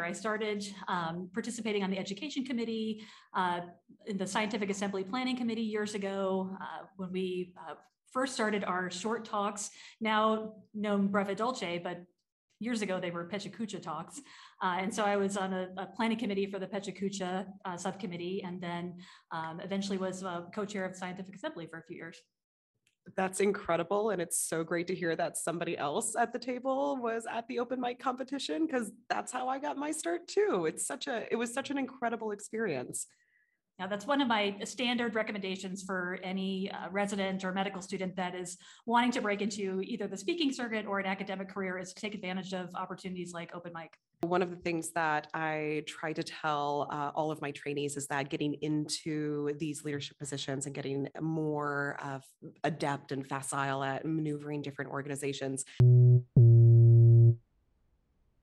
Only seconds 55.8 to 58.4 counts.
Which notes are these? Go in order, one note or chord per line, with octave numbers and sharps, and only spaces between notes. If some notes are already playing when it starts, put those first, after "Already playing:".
Already playing: B2
A#2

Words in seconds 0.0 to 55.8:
I started um, participating on the education committee, uh, in the scientific assembly planning committee years ago, uh, when we uh, first started our short talks, now known Breve Dulce, but years ago they were PechaKucha talks. Uh, and so I was on a, a planning committee for the PechaKucha uh, subcommittee, and then um, eventually was co-chair of scientific assembly for a few years. That's incredible. And it's so great to hear that somebody else at the table was at the open mic competition because that's how I got my start too. It's such a, it was such an incredible experience. Now, that's one of my standard recommendations for any uh, resident or medical student that is wanting to break into either the speaking circuit or an academic career is to take advantage of opportunities like open mic. One of the things that I try to tell uh, all of my trainees is that getting into these leadership positions and getting more uh, adept and facile at maneuvering different organizations